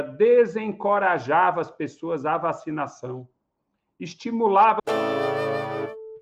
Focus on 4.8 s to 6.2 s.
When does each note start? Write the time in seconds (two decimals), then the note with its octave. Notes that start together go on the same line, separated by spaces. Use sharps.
4.87 A2 C#3 E3 A3 C4 A4 D5